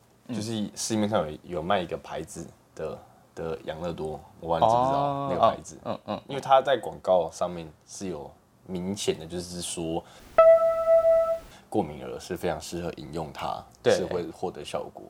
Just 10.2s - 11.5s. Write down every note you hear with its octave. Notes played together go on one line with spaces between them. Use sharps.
E5